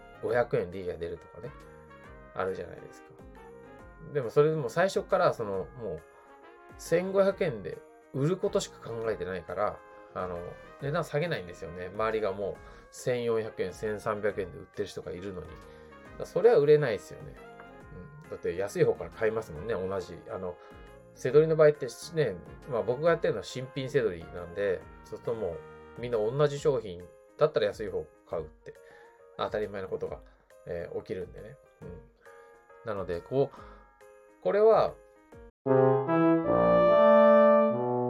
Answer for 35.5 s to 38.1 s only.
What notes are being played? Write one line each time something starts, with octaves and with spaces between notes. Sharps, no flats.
C3 G#4
E3 E4
A#1 D5
A3
B2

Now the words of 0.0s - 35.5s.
500円利益が出るとかね、あるじゃないですか。でもそれでも最初からそのもう 1500円で 売ることしか考えてないから、あの、値段下げないんですよね。周りがもう1400円、1300円で売ってる人がいるのに。それは売れないですよね。うん、だって安い方から買いますもんね、同じ。あの、セドリの場合ってね、まあ僕がやってるのは新品セドリなんで、そうするともうみんな同じ商品だったら安い方買うって当たり前のことが、えー、起きるんでね。うん。なので、こう、これは、